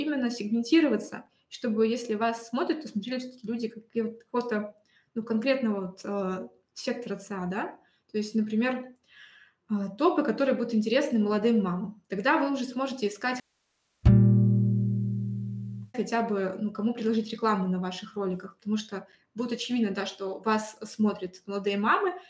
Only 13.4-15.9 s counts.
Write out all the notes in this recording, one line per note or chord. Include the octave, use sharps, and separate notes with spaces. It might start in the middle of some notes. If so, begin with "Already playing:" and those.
A#2 G3